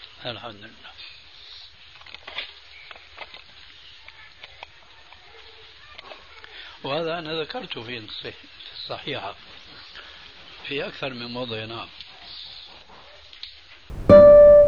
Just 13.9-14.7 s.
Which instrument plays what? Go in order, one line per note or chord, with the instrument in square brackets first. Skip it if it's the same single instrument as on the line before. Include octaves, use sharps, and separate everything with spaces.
[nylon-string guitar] D5